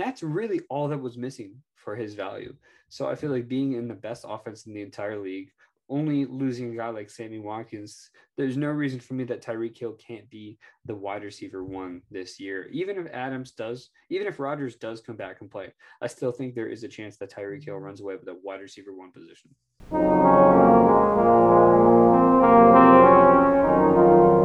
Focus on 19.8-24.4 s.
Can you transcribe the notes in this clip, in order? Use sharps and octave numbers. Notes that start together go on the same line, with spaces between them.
F2 C#3 F#3 D#4
C#4
A#3
G#3
A#2 F3 A#3
G#3
A#3
C4
F2 C3 F#3 A#3
C4
C#4
C#4
F2 D#3 F#3 D#4
F4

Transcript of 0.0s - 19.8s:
that's really all that was missing for his value. So I feel like being in the best offense in the entire league only losing a guy like Sammy Watkins, there's no reason for me that Tyreek Hill can't be the wide receiver one this year. Even if Adams does, even if Rodgers does come back and play, I still think there is a chance that Tyreek Hill runs away with a wide receiver one position.